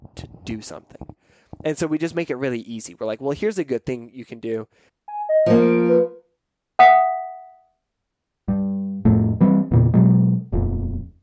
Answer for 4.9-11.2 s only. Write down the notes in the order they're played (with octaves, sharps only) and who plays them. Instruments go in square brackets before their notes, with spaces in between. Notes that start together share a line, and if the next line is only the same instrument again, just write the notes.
[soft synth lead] G#5
D#5
[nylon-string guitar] F3 A#3
[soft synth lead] D7
B4
[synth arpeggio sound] E5 F#5 D#6 B6
[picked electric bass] G2
F2 A2 A3
E3 G3 C4
E2 A#2 C#3
B2 F#3 G#3
D#1 F2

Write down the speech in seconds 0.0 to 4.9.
to do something, and so we just make it really easy. We're like, well, here's a good thing you can do,